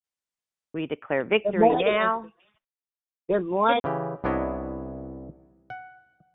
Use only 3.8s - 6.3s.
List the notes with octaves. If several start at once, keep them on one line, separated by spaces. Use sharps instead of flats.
C#3 E3 G4
C2 B3 D4 E4 C#5 D#5
F#5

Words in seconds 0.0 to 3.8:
We declare victory morning. now. Good morning.